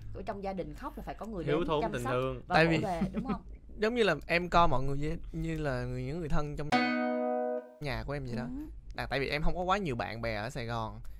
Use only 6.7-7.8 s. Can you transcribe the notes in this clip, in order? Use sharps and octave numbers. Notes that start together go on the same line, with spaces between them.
B3 D#4 F#5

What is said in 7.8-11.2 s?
nhà của em vậy đó. Ừ. là tại vì em không có quá nhiều bạn bè ở Sài Gòn.